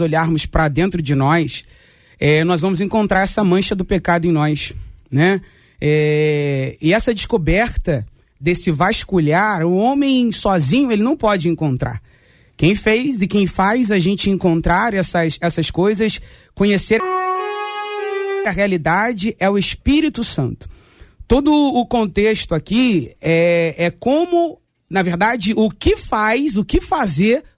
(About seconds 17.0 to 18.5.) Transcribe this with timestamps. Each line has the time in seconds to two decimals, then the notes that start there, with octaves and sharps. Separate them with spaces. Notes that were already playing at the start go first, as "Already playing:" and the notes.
Already playing: F#4
17.37 G#4
18.00 G4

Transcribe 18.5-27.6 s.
a realidade, é o Espírito Santo. Todo o contexto aqui é, é como, na verdade, o que faz, o que fazer